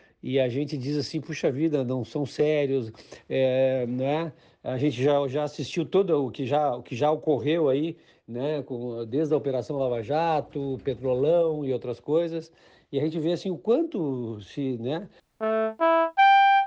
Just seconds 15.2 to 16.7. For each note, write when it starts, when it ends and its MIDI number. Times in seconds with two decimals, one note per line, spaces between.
15.41 15.68 57
15.81 16.05 64
16.18 16.62 79